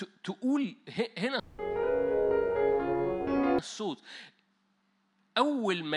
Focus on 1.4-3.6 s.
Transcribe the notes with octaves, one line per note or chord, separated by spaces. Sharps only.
F#2 G#4
F#2 A#4
B4
C#3
G#3 B4
F#2
A#4
F#2
A#4
C#3 G#4
C#3
F4
C#3
F#3
F#2
C#4
B3
F4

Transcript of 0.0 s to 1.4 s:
تقول هنا